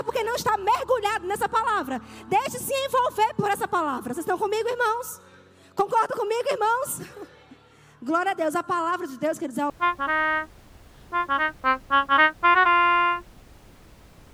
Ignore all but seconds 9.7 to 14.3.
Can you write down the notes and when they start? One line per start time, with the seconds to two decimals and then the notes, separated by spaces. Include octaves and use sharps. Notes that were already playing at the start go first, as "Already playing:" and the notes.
9.82 F4
10.00 C#4
10.08 D#4
11.13 F4
11.30 C#4
11.39 D#4
11.65 C4
11.91 C#4
12.10 C#4
12.18 D#4
12.44 F4
12.55 F#4
12.65 F4